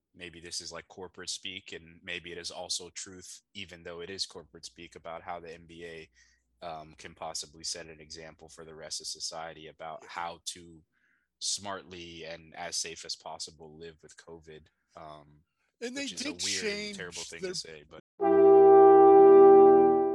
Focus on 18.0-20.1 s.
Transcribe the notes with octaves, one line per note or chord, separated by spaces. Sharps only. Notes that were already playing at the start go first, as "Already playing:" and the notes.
F#2 F#3 E4 G4
E2 B2 G3